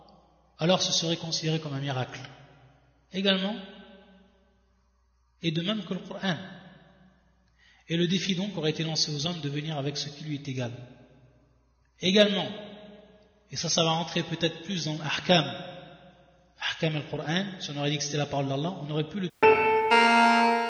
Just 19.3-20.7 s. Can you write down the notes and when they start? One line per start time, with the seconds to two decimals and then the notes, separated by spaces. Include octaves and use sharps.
19.43 A4 E7
19.91 A#3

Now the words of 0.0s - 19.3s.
alors ce serait considéré comme un miracle. Également, et de même que le Coran. Et le défi donc aurait été lancé aux hommes de venir avec ce qui lui est égal. Également, et ça, ça va rentrer peut-être plus dans Ahkam, Ahkam al-Qur'an, si on aurait dit que c'était la parole d'Allah, on aurait pu le